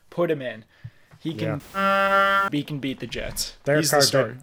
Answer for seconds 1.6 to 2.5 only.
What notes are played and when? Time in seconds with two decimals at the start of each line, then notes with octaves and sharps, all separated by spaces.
1.75 G3
2.09 G3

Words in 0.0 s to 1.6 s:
Put him in. He can, Yeah.